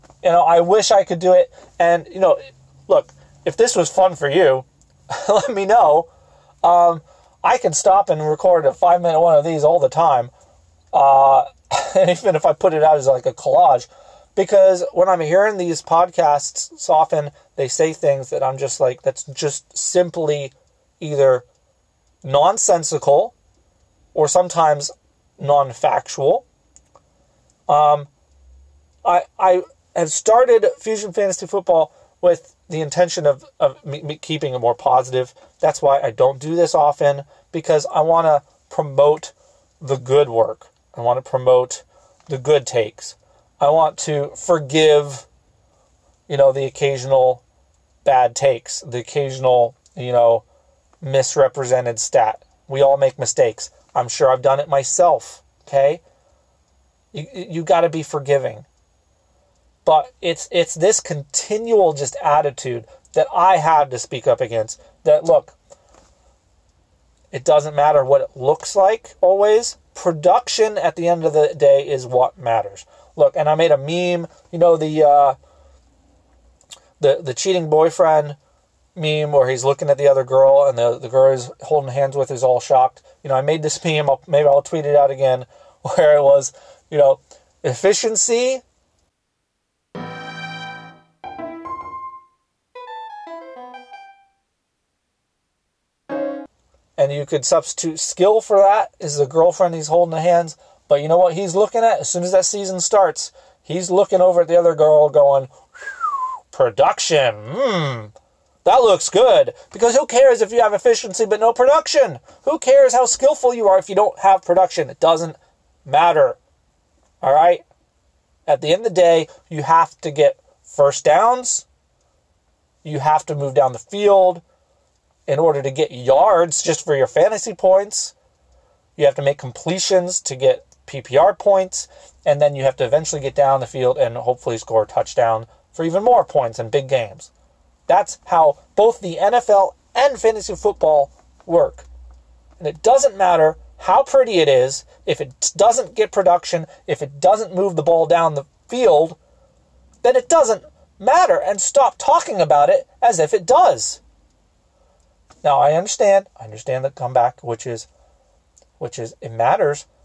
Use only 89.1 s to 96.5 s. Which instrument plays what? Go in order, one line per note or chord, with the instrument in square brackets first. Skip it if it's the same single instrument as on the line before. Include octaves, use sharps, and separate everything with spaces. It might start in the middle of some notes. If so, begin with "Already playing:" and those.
[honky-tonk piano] A1 B3 [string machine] G5
[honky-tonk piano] G5
E4
C6
C6
[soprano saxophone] B4
A5
G#5
E4
C5
B3
G5
G5
[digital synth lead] C#4 [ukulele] D#4 C5 F5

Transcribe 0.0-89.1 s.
you know, I wish I could do it. And, you know, look, if this was fun for you, let me know. Um, I can stop and record a five minute one of these all the time. Uh, and even if I put it out as like a collage, because when I'm hearing these podcasts, so often they say things that I'm just like, that's just simply either nonsensical or sometimes non factual um, I I have started Fusion Fantasy Football with the intention of of me, me keeping it more positive. That's why I don't do this often because I want to promote the good work. I want to promote the good takes. I want to forgive, you know, the occasional bad takes, the occasional, you know, misrepresented stat. We all make mistakes. I'm sure I've done it myself. Okay. You you got to be forgiving. But it's it's this continual just attitude that I have to speak up against. That look, it doesn't matter what it looks like always. Production at the end of the day is what matters. Look, and I made a meme. You know the uh, the the cheating boyfriend meme where he's looking at the other girl and the the girl is holding hands with is all shocked. You know, I made this meme. I'll, maybe I'll tweet it out again where it was you know, efficiency,